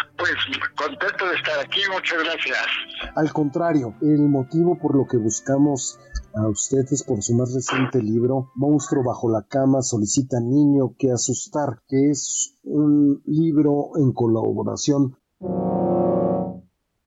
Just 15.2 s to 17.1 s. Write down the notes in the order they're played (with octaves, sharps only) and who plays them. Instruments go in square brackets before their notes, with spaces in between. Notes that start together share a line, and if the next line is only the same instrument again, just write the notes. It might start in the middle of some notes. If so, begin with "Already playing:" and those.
[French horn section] F2 A#2 D#3 F3 F#3